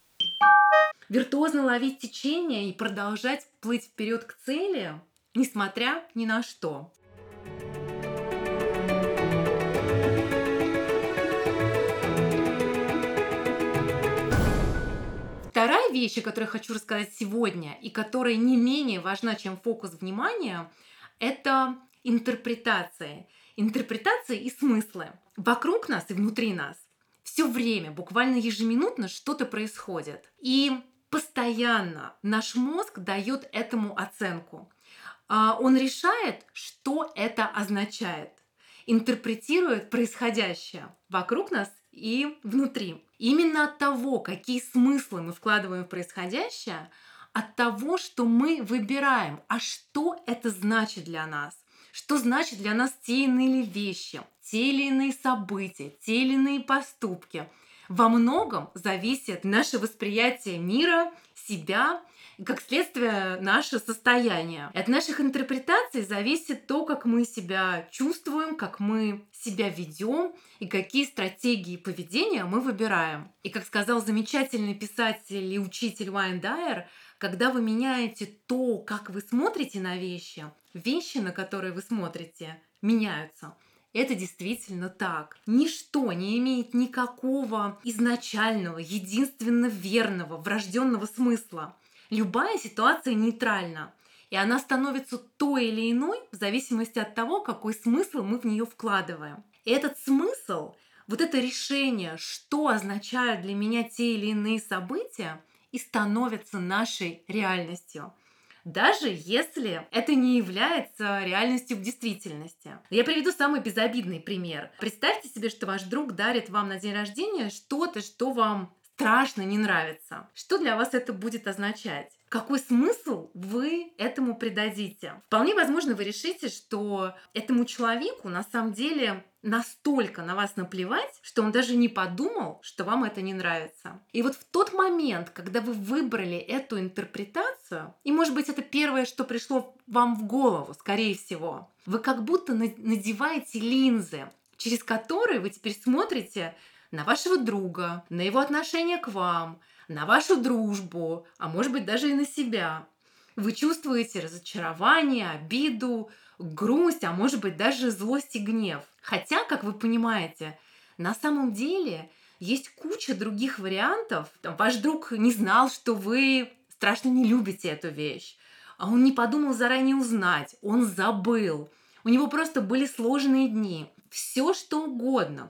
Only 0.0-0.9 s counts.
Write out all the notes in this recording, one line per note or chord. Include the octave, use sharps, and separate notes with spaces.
G7
G#5 D6 G6
D#5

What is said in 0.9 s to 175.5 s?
виртуозно ловить течение и продолжать плыть вперед к цели, несмотря ни на что. Вторая вещь, о которой хочу рассказать сегодня, и которая не менее важна, чем фокус внимания, это интерпретация. Интерпретация и смыслы. Вокруг нас и внутри нас все время, буквально ежеминутно что-то происходит. И постоянно наш мозг дает этому оценку. А, он решает, что это означает, интерпретирует происходящее вокруг нас и внутри. Именно от того, какие смыслы мы вкладываем в происходящее, от того, что мы выбираем, а что это значит для нас, что значит для нас те иные вещи, те или иные события, те или иные поступки. Во многом зависит наше восприятие мира, себя как следствие наше состояние. И от наших интерпретаций зависит то, как мы себя чувствуем, как мы себя ведем и какие стратегии поведения мы выбираем. И как сказал замечательный писатель и учитель Уайн Дайер, когда вы меняете то, как вы смотрите на вещи, вещи, на которые вы смотрите, меняются. Это действительно так. Ничто не имеет никакого изначального, единственно верного, врожденного смысла. Любая ситуация нейтральна, и она становится той или иной в зависимости от того, какой смысл мы в нее вкладываем. И этот смысл, вот это решение, что означают для меня те или иные события, и становится нашей реальностью даже если это не является реальностью в действительности. Я приведу самый безобидный пример. Представьте себе, что ваш друг дарит вам на день рождения что-то, что вам страшно не нравится. Что для вас это будет означать? Какой смысл вы этому придадите? Вполне возможно, вы решите, что этому человеку на самом деле настолько на вас наплевать, что он даже не подумал, что вам это не нравится. И вот в тот момент, когда вы выбрали эту интерпретацию, и может быть это первое, что пришло вам в голову, скорее всего, вы как будто надеваете линзы, через которые вы теперь смотрите на вашего друга, на его отношение к вам, на вашу дружбу, а может быть даже и на себя. Вы чувствуете разочарование, обиду, грусть, а может быть даже злость и гнев. Хотя, как вы понимаете, на самом деле есть куча других вариантов. Ваш друг не знал, что вы страшно не любите эту вещь. А он не подумал заранее узнать, он забыл. У него просто были сложные дни. Все что угодно,